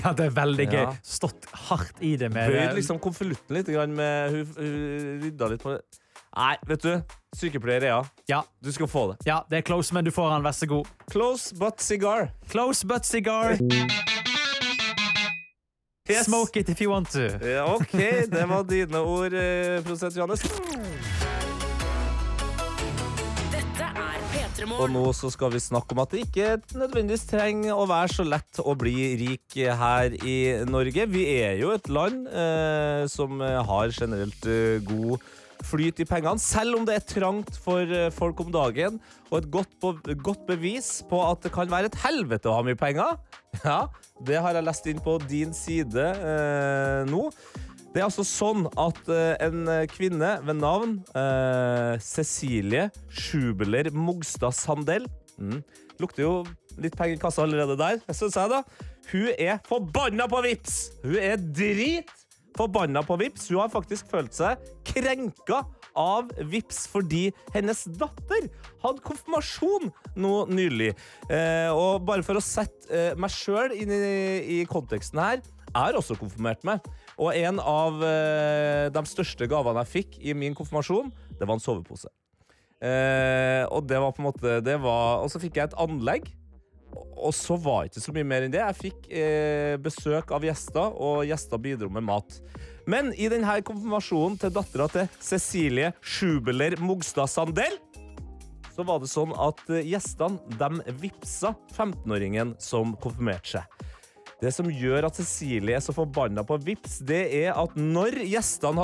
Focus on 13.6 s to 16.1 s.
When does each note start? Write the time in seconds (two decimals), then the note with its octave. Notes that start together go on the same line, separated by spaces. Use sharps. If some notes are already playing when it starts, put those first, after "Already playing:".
Already playing: B2
13.72 A3
13.90 G#3
14.08 A3
14.26 B3
14.35 D4
14.45 C#4
14.62 B3
14.80 A3
14.98 G#3
15.16 G#3